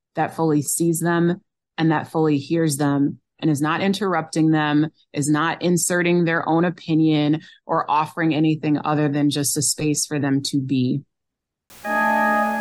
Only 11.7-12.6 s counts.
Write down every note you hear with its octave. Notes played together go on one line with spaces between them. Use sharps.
A3 D4 D#5 G#5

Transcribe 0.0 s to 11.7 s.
that fully sees them and that fully hears them and is not interrupting them, is not inserting their own opinion or offering anything other than just a space for them to be.